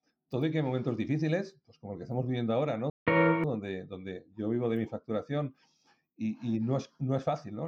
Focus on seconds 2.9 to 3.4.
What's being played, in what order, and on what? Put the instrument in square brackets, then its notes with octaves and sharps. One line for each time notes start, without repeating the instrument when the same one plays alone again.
[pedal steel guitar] E3 A#4 C#5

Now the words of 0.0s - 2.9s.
Todo y que hay momentos difíciles, pues como el que estamos viviendo ahora, ¿no?